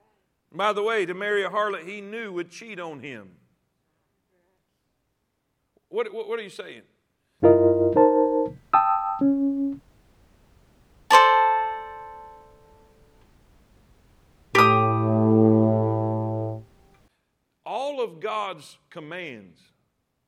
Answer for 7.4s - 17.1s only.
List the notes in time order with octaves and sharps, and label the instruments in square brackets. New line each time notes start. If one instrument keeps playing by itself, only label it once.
[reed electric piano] G2 E4 F4 A#4 D#5
D#4 A#4 C5 A5
G5 A5 D#6 E6
C#4
[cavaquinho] A4 C5 D5 A5
[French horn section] A2 [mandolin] G4 D#6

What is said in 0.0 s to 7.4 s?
By the way, to marry a harlot he knew would cheat on him. What, what, what are you saying?